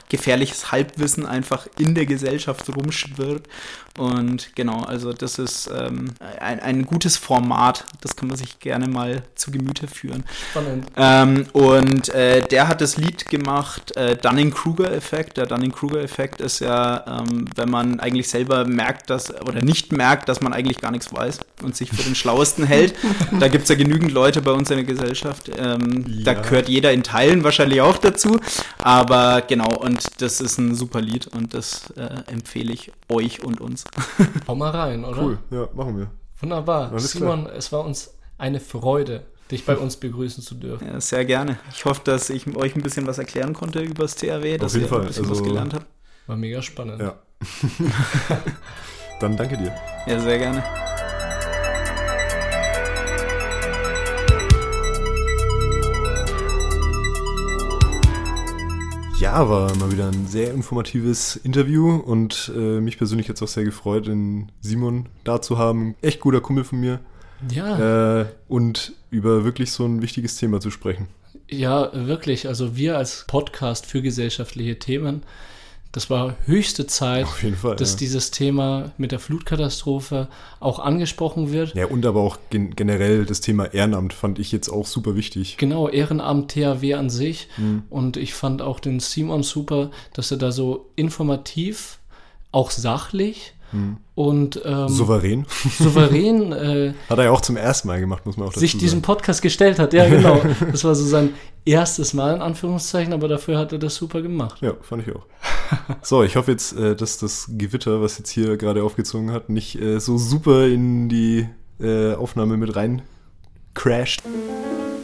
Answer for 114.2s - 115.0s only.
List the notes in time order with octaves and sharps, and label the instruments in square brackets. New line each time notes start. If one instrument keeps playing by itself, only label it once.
[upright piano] A#3
A3
C4
C#4
D#4
C#4